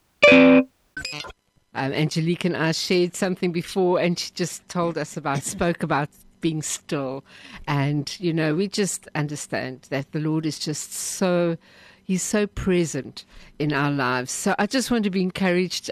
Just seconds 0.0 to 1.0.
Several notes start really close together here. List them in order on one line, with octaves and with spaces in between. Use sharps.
D5 B4 C4